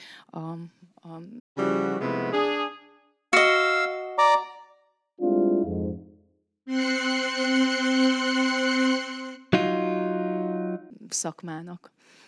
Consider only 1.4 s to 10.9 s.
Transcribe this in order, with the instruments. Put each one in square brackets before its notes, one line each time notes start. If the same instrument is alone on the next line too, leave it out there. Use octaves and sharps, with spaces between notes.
[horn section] C#3 F3 G3 E4 F#4
C3 F3 G#3 A3 B3 E4
D4 G#4
[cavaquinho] F#4 D#5 [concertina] F5 E6
[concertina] D5 A#5 D6
[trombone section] G3 G#3 C4 D4 E4 F4
F2 G#2
[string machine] C4 C6 F#6 C#7
[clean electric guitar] F#3 D#4 F4